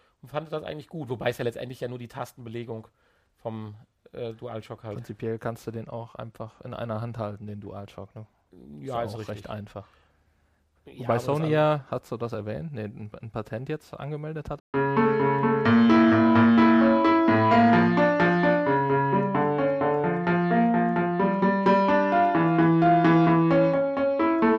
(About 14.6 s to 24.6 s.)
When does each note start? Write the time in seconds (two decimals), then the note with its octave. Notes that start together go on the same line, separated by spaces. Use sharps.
14.74 C#3
14.97 A3
15.20 C#3
15.43 A3
15.65 A#2
15.90 E4
16.12 A#2
16.35 A#2
16.58 E4
16.81 C#4
17.04 E4
17.28 A2
17.51 A#3
17.73 F3
17.97 D4
18.20 F3
18.43 D4
18.66 C#3
18.90 C#3
19.13 G3
19.35 D3
19.58 C#4
19.81 D3
20.04 F3
20.27 F3
20.51 A#3
20.74 F3
20.96 F3
21.19 G3
21.42 G3
21.66 G3
21.88 D4
22.12 F4
22.35 E3
22.58 E3
22.82 F4
23.04 E3
23.27 E3
23.51 C#4
23.73 C#4
23.97 C#4
24.19 E4
24.42 A3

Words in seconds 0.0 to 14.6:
und fand das eigentlich gut. Wobei es ja letztendlich ja nur die Tastenbelegung vom äh, DualShock halt. Prinzipiell kannst du den auch einfach in einer Hand halten, den DualShock. Ne? Ja, ist ist auch richtig. recht einfach. Ja, Wobei Sony ja, hast du das erwähnt, nee, ein, ein Patent jetzt angemeldet hat